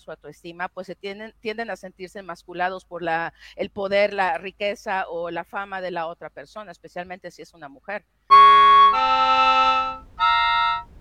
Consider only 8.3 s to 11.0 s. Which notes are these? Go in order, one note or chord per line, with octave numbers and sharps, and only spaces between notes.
G#3 C#6
C4 A5 E6
F5 A#5 E6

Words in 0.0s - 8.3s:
su autoestima, pues se tienden, tienden a sentirse emasculados por la, el poder, la riqueza o la fama de la otra persona, especialmente si es una mujer.